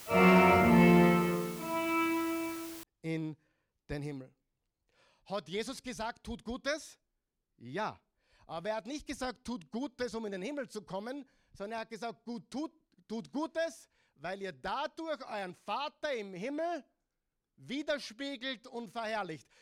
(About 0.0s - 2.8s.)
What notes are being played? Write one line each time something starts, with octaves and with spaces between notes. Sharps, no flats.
F2 F#3 A#4 D5 E5 F5
D#2 F3 A4
E4